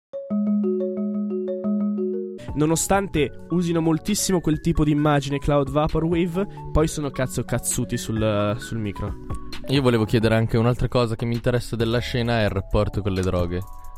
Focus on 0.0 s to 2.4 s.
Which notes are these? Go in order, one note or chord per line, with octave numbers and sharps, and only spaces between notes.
C#5
G#3
G#3
F#4
C#5
G#3
G#3
F#4
C#5
G#3
G#3
F#4
A#4